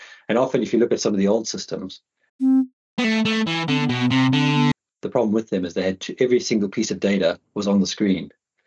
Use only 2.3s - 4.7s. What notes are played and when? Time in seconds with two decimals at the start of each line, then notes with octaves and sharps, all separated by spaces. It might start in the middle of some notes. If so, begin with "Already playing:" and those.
2.40 C4
2.98 B3
3.04 A3
3.25 A3
3.47 E3
3.68 D3 C4
3.80 B3
3.89 B2
4.00 B3
4.11 C3 C4
4.33 D3
4.54 B3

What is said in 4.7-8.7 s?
the problem with them is they had to, every single piece of data was on the screen